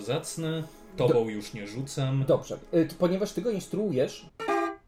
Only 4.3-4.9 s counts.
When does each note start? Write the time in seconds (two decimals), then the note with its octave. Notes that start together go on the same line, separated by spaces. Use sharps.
4.40 A4
4.48 E4 G4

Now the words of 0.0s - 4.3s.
zacny. Tobą Do... już nie rzucam. Dobrze. Y, ponieważ ty go instruujesz,